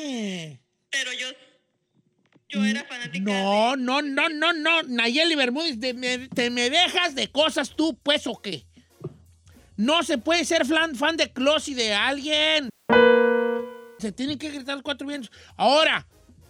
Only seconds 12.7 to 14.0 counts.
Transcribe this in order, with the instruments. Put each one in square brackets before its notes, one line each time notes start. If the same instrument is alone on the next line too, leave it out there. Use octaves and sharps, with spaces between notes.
[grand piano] A#3 B4